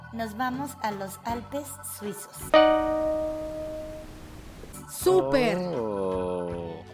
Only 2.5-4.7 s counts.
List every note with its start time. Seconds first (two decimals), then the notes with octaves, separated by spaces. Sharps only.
2.54 D#4 D5 D#5 F#5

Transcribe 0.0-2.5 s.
Nos vamos a los Alpes suizos.